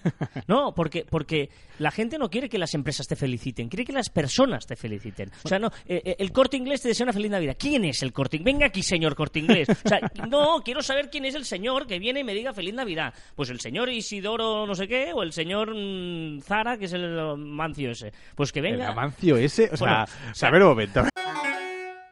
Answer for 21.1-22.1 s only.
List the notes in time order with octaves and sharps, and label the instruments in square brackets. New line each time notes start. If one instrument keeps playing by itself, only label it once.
[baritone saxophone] F#4
D#3
D4
C#4
F#4